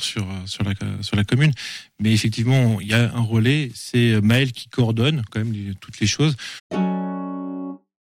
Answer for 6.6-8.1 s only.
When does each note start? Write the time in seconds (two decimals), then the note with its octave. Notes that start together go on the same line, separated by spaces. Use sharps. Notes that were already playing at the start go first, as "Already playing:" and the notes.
6.71 F#3 C#4 F#4 A4 D5 D#5